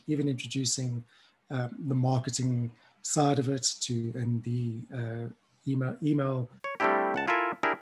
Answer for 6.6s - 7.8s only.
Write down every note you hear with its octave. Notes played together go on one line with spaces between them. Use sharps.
C#5
G3 A3 C4 D4 E4 G4
C#2 F#5 A5
E4 F4 A4 A#4 E5 G#5
D4 E4 G4 G#4 A#4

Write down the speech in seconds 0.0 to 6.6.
even introducing uh, the marketing side of it to and the uh, email, email